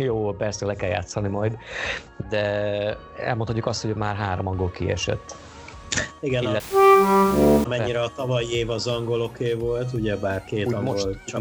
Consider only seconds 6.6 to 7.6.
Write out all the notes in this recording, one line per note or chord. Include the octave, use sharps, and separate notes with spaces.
G4
G3
D2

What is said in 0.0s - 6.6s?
Jó, persze le kell játszani majd, de elmondhatjuk azt, hogy már három angol kiesett. Igen, Illetve...